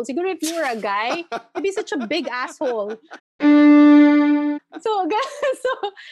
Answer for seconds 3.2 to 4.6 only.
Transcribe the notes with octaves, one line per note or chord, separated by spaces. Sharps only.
D4